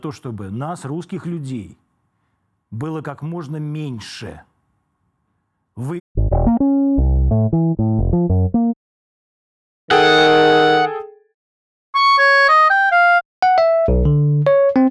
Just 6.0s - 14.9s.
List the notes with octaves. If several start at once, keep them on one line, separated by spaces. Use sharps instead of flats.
G#1
E1
A#3
C#4
C2
A2
E3
A2
F1
F3
F#2
A#3
D#3 G#4 A4 F#5 G5
C#6
C#5
D#5
G5
F5
F#5
E5
B1
D3
C#5
C4